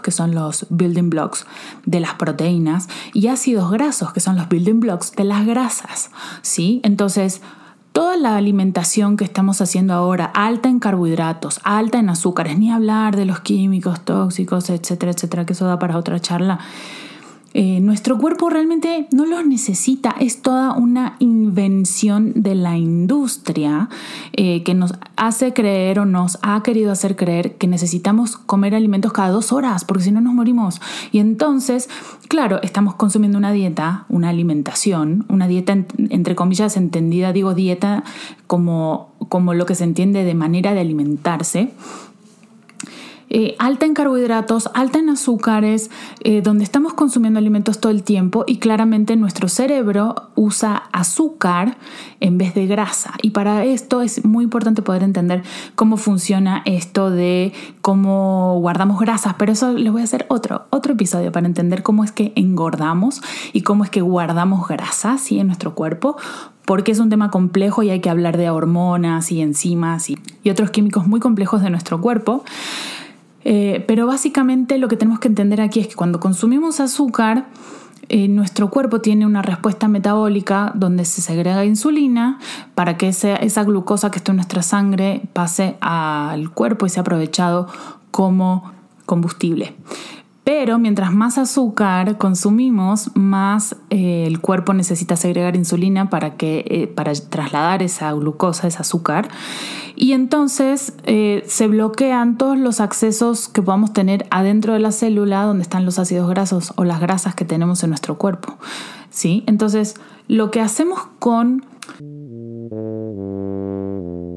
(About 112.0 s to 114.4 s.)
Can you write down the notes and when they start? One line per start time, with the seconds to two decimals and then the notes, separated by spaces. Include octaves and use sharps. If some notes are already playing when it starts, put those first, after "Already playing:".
Already playing: D3
112.27 A#2
112.71 A2
113.14 G2
114.01 F2